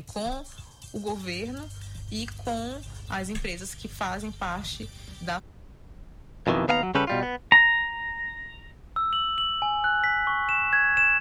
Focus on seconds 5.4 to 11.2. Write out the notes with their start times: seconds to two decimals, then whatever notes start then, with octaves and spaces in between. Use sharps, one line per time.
6.47 F2 B2 D#3 E3
6.68 D#2 B3 F5 G#5 A#5
6.83 F#3
6.95 C#3 G3 C#4 G4 A4 B4
7.07 B2 G3 F4
7.23 B3
7.52 A#5
8.96 E6
9.13 F#7
9.38 F#7
9.62 G#5
9.84 F#6
10.04 B6
10.27 C#6
10.49 E7
10.73 G#6
10.97 E7